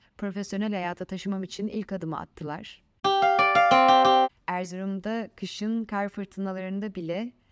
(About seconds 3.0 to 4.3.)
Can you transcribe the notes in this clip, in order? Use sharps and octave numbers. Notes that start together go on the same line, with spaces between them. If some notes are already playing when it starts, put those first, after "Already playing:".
G4
F5
D5
F5
C4
G4
G4